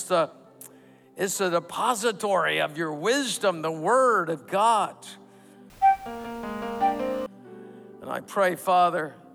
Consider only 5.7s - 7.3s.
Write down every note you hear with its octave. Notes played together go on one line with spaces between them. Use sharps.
G5
A#3
A#3
G#3
A#3
D4 G5
C4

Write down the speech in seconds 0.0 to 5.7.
the, it's the depository of your wisdom, the word of God.